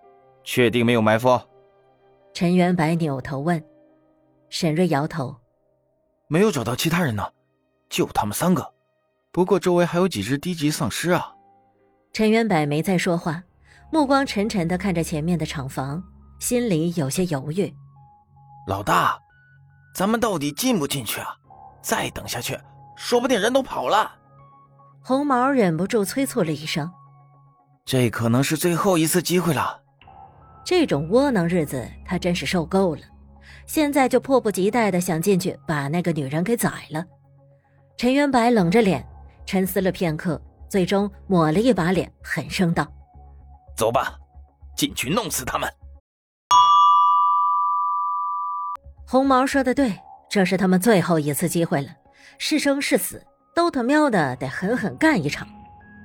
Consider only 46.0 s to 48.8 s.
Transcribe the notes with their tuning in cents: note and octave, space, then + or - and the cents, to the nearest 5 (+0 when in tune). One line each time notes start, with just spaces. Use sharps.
B5 +0 D6 +0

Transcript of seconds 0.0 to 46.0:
确定没有埋伏？陈元白扭头问。沈瑞摇头，没有找到其他人呢，就他们三个。不过周围还有几只低级丧尸啊。陈元柏没再说话，目光沉沉的看着前面的厂房，心里有些犹豫。老大，咱们到底进不进去啊？再等下去。说不定人都跑了，红毛忍不住催促了一声：“这可能是最后一次机会了。”这种窝囊日子他真是受够了，现在就迫不及待的想进去把那个女人给宰了。陈元白冷着脸沉思了片刻，最终抹了一把脸，狠声道：“走吧，进去弄死他们。”